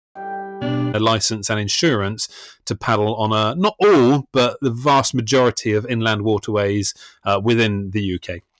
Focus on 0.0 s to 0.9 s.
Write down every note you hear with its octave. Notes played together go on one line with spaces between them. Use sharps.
G3 G5
B2 D4